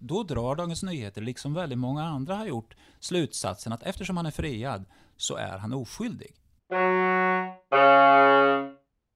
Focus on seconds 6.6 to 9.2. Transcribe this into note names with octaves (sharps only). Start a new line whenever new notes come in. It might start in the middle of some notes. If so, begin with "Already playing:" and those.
F#3
C#3